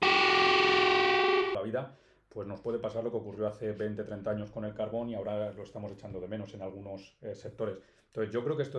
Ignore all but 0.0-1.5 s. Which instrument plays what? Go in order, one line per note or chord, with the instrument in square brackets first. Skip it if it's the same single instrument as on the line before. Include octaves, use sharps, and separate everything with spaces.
[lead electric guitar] F#4 G4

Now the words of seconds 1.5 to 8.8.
la vida, pues nos puede pasar lo que ocurrió hace 20-30 años con el carbón y ahora lo estamos echando de menos en algunos eh, sectores. Entonces yo creo que esto